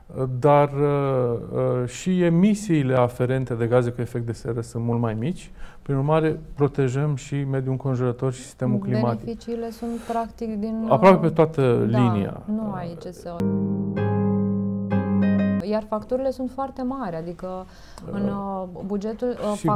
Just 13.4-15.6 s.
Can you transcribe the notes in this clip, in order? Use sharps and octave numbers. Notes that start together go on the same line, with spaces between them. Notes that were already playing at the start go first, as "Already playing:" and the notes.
Already playing: G#1 G#2 G3 C4 G4 A#4
G#2 G3 C#4 G#4 C5
G2 G3 C4 G#4 C5
C5 D#5
C5 D#5